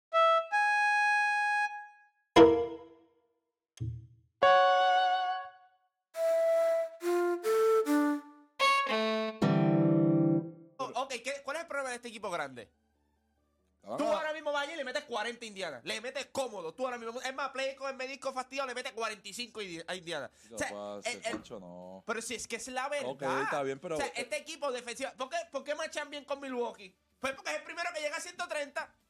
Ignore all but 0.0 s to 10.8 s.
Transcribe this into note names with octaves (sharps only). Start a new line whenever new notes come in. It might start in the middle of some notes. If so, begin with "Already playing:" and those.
E5
G#5
A#3 E4 A4 A#4
C#5 F#5
E5
F4
A4
D4
C#5
A3
D3 E3 G3 C4